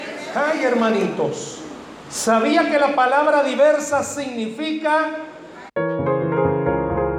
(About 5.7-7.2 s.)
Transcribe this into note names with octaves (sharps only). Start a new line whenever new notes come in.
E3 A#4 C#5
C#3
G#4 C5
E3
A#4
G#4 C5
C#3
C#2 A#4 C#5
C#2
G#4 C5